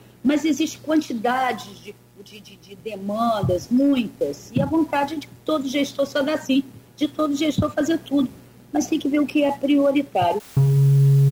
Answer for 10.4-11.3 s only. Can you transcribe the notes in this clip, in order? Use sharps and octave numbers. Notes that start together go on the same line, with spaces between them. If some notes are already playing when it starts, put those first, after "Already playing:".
C#3